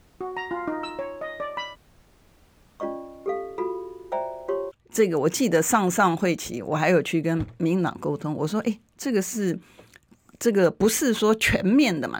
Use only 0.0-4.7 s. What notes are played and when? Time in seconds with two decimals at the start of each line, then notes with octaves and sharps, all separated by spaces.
0.21 F#4
0.37 A#5
0.51 F4
0.68 D#4
0.83 E6
0.99 C#5
1.21 D#5
1.40 D5
1.57 B5
2.80 C#4 F4 D5 D#5 C#6
3.26 G4 A4 F5
3.58 F4 F#4 A4 B5
4.12 C5 D5 E5 G5 G#5 A#5
4.48 F4 G4 C#5 C6 C#6